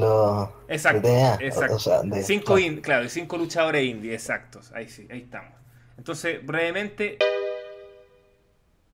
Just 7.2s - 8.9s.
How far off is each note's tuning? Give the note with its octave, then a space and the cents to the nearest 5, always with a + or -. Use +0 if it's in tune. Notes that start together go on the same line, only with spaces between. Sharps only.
G4 +30 B4 +0 D#5 -20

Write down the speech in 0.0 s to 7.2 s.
los Exacto, TNA, exacto. o sea, de- Cinco in- claro, cinco luchadores indie, exactos. Ahí sí, ahí estamos. Entonces, brevemente,